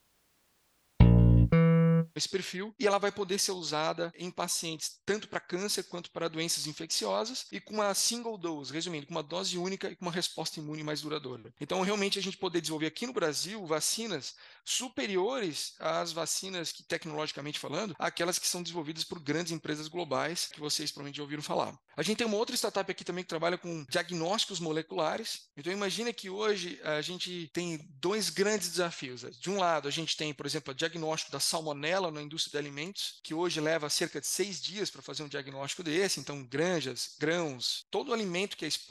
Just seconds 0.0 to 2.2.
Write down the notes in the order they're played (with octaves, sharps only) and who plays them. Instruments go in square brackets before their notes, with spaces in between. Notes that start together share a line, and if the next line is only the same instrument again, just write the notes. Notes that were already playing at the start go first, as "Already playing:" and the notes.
[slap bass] A#1
E3